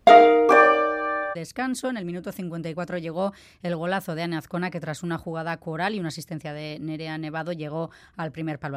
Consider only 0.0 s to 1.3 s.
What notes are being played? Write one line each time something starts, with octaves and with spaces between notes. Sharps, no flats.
D#4 A#4 F5
D5 G5 D6